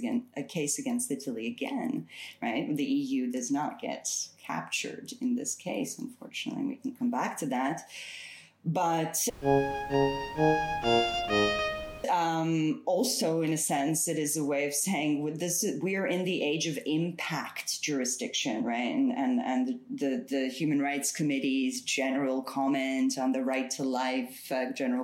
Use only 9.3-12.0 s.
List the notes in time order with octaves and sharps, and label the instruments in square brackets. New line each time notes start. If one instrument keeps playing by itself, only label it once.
[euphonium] C#3 [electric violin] G#5
[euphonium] C#3 [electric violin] A#5
[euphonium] D#3 [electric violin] G#5
[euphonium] A#2 [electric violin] F5
[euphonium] G#2 [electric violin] D#5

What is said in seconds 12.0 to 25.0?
um, also in a sense it is a way of saying this we are in the age of impact jurisdiction right? And and, and the, the human rights committee's general comment on the right to life uh, general